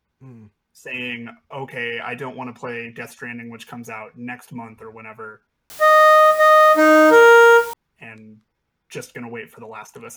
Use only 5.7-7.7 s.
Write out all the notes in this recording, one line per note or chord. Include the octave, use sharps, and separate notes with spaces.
D#5
D#5
D#4
A#4